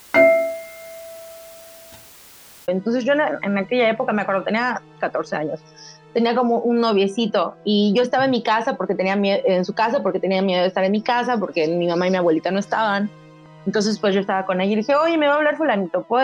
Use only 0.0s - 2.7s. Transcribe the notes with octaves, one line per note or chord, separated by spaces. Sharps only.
E5 C7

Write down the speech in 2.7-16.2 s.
Entonces yo en, aquella época, me acuerdo, tenía 14 años, tenía como un noviecito y yo estaba en mi casa porque tenía miedo, en su casa porque tenía miedo de estar en mi casa porque mi mamá y mi abuelita no estaban. Entonces pues yo estaba con ella y dije, oye, me va a hablar fulanito, ¿puedo